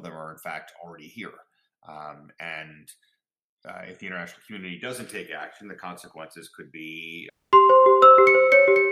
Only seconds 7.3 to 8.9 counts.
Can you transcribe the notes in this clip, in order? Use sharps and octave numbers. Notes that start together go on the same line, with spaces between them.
G4 C6
C5
G4
C5 E6
G4
C#7
C5
C#5 C#7
G4
C#7